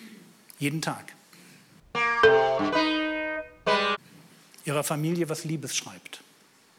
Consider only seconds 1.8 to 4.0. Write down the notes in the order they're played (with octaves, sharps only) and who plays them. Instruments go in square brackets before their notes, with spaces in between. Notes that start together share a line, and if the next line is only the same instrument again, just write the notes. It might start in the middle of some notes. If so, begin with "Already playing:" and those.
[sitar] A#3
[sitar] C3 [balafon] A4
[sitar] G2
D#4 B4
G3 G#3 B4